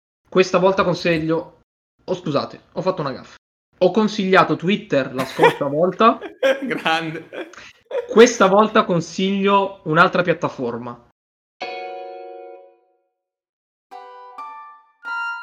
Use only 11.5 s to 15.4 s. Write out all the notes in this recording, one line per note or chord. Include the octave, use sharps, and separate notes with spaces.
F4 F#4 A#4 B4 C#5 F#5
G4 B4 F#5
A5 D6
A#5 B5 F6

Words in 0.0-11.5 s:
questa volta consiglio... Oh scusate, ho fatto una gaffa. Ho consigliato Twitter la scorsa volta. Grande. Questa volta consiglio un'altra piattaforma,